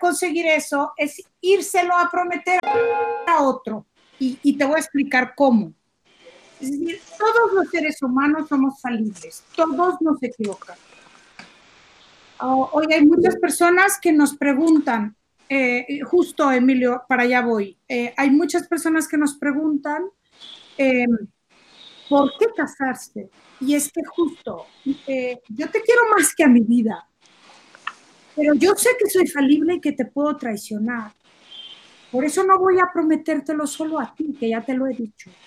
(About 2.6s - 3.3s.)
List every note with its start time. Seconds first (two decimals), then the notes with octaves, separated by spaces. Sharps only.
2.63 F5
2.67 G#5
2.70 C5
2.74 A#4